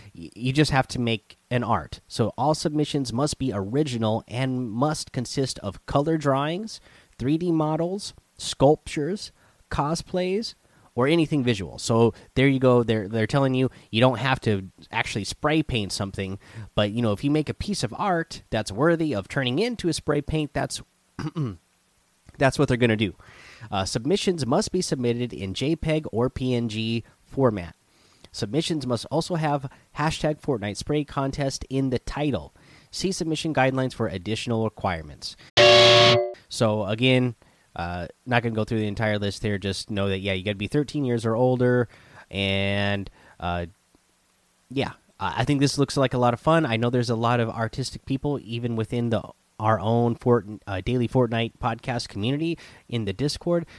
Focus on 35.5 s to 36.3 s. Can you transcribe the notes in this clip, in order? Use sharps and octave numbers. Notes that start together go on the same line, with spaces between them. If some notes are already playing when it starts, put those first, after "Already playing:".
A#2 F#4 C#5 D5 F5